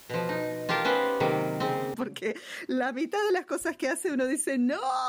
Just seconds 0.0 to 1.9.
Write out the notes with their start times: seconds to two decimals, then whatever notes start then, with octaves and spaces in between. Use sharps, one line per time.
0.10 B2 F3
0.29 D#4
0.69 F4 G4 A#4 F5 A5
0.85 B3 C#4 B4 C5
1.20 C3 D#3 F#3 A#3
1.60 C#3 C4